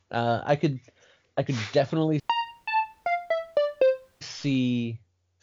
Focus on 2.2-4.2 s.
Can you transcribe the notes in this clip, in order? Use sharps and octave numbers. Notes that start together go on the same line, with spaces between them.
A#5
A5
F5
E5
D5
C5